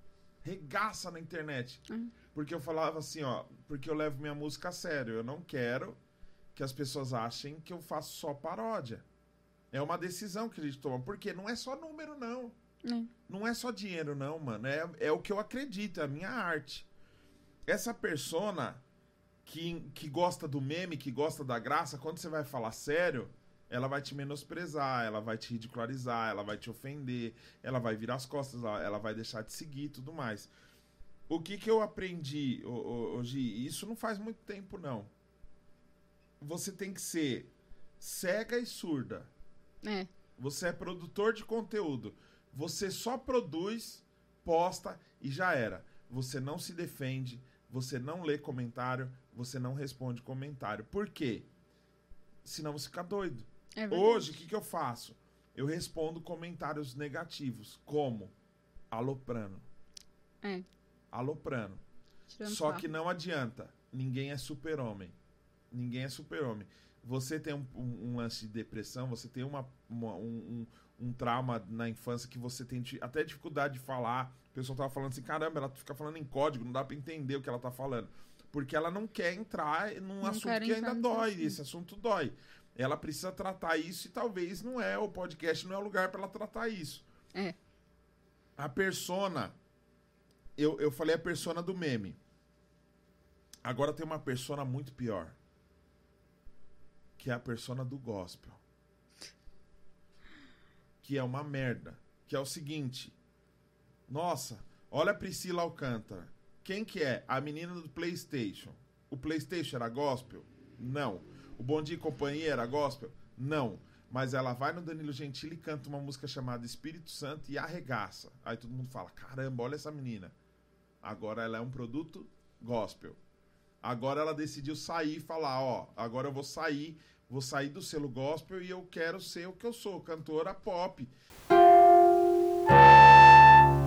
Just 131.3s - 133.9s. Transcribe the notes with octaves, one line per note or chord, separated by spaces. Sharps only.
F4 G4
C#2 C#3 A5